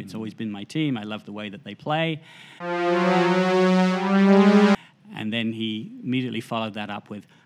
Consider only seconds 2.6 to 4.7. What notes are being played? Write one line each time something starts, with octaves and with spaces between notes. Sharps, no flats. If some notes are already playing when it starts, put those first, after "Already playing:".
Already playing: F3
F#3
F#3
G3
G#3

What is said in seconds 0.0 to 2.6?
It's always been my team. I love the way that they play.